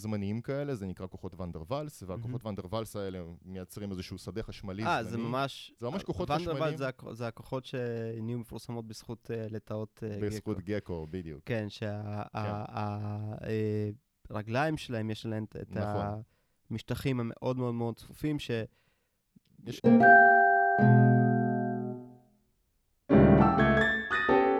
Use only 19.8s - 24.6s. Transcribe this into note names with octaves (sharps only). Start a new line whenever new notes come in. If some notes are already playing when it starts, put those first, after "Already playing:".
A#3 C4
G4 F5 G6
B2 G#3
C#2 A2 D#3 G3 A3 C#4
F#5 G5 A5 D6 E6
C#2 A3 G#6
G#6 A6
D#6 F#6 A6 A#6 D#7
B3 C#4 G4 A4